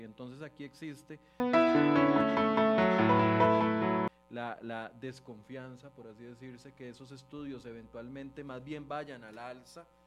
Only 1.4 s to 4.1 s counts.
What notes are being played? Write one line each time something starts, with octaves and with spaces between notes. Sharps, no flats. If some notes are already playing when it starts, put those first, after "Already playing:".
Already playing: B3
E4 E5
D3
C#4
A3
A3
A3
F#3
A2
B4
E4
A3 B4
A3
F#3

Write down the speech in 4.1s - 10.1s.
la, desconfianza, por así decirse, que esos estudios eventualmente más bien vayan al alza